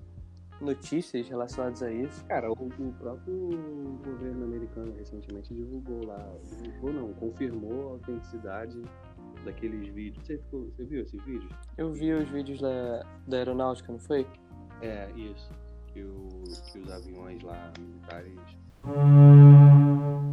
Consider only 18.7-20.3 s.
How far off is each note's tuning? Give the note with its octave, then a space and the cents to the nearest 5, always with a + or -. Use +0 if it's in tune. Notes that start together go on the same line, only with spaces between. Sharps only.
D3 -45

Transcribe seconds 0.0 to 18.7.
notícias relacionadas a isso. Cara, o, o próprio governo americano recentemente divulgou lá. Divulgou não, confirmou a autenticidade daqueles vídeos. Você, ficou- você viu esses vídeos? Eu vi os vídeos da, da aeronáutica, não foi? É, isso. Que, o, que os aviões lá militares